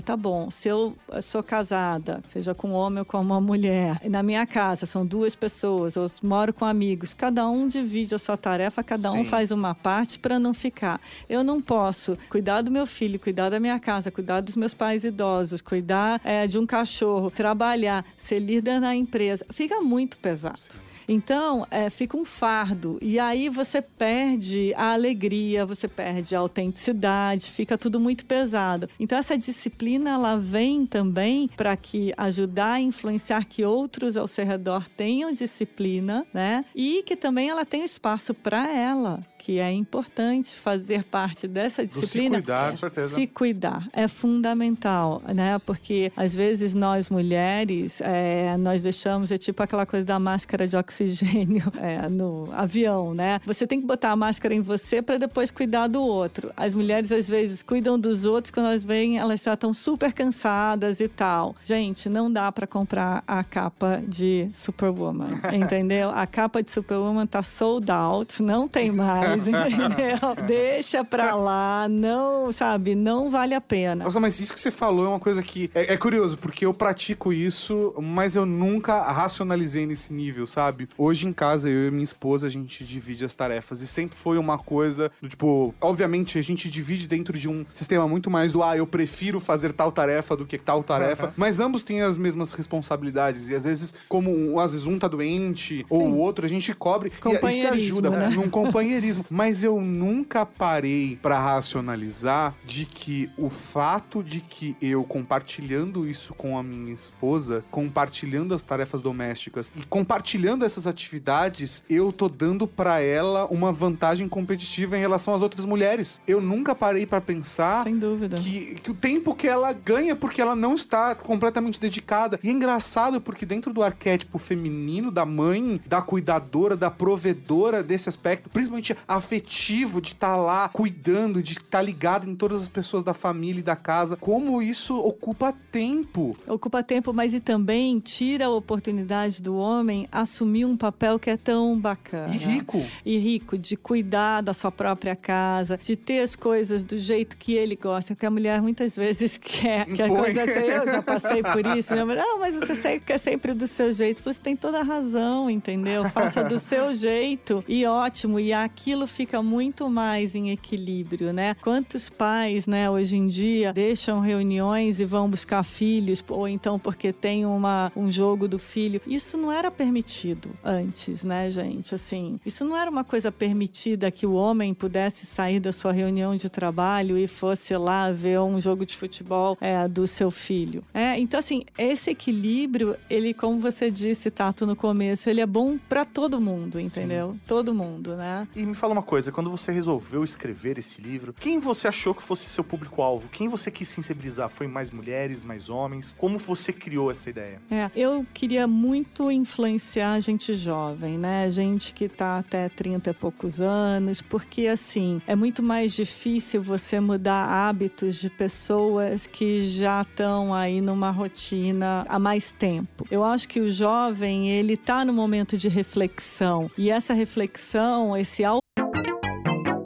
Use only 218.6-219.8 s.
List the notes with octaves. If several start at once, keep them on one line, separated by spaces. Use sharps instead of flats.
A3 C4 F4
F2 G#2 D#4 F6 B6 E7
F4 A#4
G1 G#5 B5 D7
D#3 F3 A#3 C6 E7
G#2 E3 C#4 E4 F#4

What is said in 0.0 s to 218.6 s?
Tá bom, se eu sou casada, seja com um homem ou com uma mulher, na minha casa são duas pessoas, eu moro com amigos, cada um divide a sua tarefa, cada Sim. um faz uma parte para não ficar. Eu não posso cuidar do meu filho, cuidar da minha casa, cuidar dos meus pais idosos, cuidar é, de um cachorro, trabalhar, ser líder na empresa. Fica muito pesado. Então, é, fica um fardo. E aí você perde a alegria, você perde a autenticidade, fica tudo muito pesado. Então, essa disciplina, ela vem também para que ajudar a influenciar que outros ao seu redor tenham disciplina, né? E que também ela tenha espaço para ela que é importante fazer parte dessa disciplina. se cuidar, com certeza. Se cuidar é fundamental, né? Porque às vezes nós mulheres é, nós deixamos é tipo aquela coisa da máscara de oxigênio é, no avião, né? Você tem que botar a máscara em você para depois cuidar do outro. As mulheres às vezes cuidam dos outros quando elas vêm, elas já estão super cansadas e tal. Gente, não dá para comprar a capa de Superwoman, entendeu? A capa de Superwoman tá sold out, não tem mais mais, entendeu? Deixa pra lá, não, sabe, não vale a pena. Nossa, mas isso que você falou é uma coisa que é, é curioso, porque eu pratico isso, mas eu nunca racionalizei nesse nível, sabe? Hoje em casa, eu e minha esposa, a gente divide as tarefas e sempre foi uma coisa do tipo, obviamente a gente divide dentro de um sistema muito mais do, ah, eu prefiro fazer tal tarefa do que tal tarefa, mas ambos têm as mesmas responsabilidades e às vezes, como às vezes um tá doente ou o outro, a gente cobre e, e se ajuda né? num companheirismo. Mas eu nunca parei para racionalizar de que o fato de que eu compartilhando isso com a minha esposa, compartilhando as tarefas domésticas e compartilhando essas atividades, eu tô dando para ela uma vantagem competitiva em relação às outras mulheres. Eu nunca parei para pensar Sem dúvida. Que, que o tempo que ela ganha porque ela não está completamente dedicada. E é engraçado porque dentro do arquétipo feminino da mãe, da cuidadora, da provedora desse aspecto, principalmente afetivo de estar tá lá cuidando, de estar tá ligado em todas as pessoas da família e da casa. Como isso ocupa tempo. Ocupa tempo, mas e também tira a oportunidade do homem assumir um papel que é tão bacana. E rico. E rico, de cuidar da sua própria casa, de ter as coisas do jeito que ele gosta, que a mulher muitas vezes quer. Que a coisa assim, eu já passei por isso. Minha mulher, não, mas você quer sempre do seu jeito. Você tem toda a razão, entendeu? Faça do seu jeito e ótimo. E aquilo aquilo fica muito mais em equilíbrio, né? Quantos pais, né, hoje em dia deixam reuniões e vão buscar filhos, ou então porque tem uma, um jogo do filho. Isso não era permitido antes, né, gente? Assim, isso não era uma coisa permitida que o homem pudesse sair da sua reunião de trabalho e fosse lá ver um jogo de futebol é, do seu filho. É, então, assim, esse equilíbrio, ele, como você disse, Tato, no começo, ele é bom para todo mundo, entendeu? Sim. Todo mundo, né? E me fala uma coisa, quando você resolveu escrever esse livro, quem você achou que fosse seu público-alvo? Quem você quis sensibilizar? Foi mais mulheres, mais homens? Como você criou essa ideia? É, eu queria muito influenciar gente jovem, né? Gente que tá até 30 e poucos anos, porque assim, é muito mais difícil você mudar hábitos de pessoas que já estão aí numa rotina há mais tempo. Eu acho que o jovem, ele tá no momento de reflexão, e essa reflexão, esse